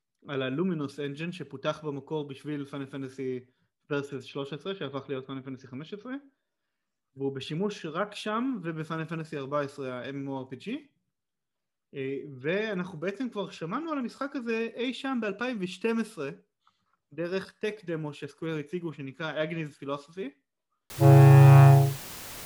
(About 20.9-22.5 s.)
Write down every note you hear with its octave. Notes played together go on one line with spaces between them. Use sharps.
A2 C#3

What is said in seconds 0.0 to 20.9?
על הלומינוס אנג'ן שפותח במקור בשביל פאנל פנטסי ורסס 13 שהפך להיות פאנל פנטסי 15 והוא בשימוש רק שם ובפאנל פנטסי 14 ה-MMORPG אה, ואנחנו בעצם כבר שמענו על המשחק הזה אי שם ב-2012 דרך tech demo שסקוור הציגו שנקרא Agni's Philosophy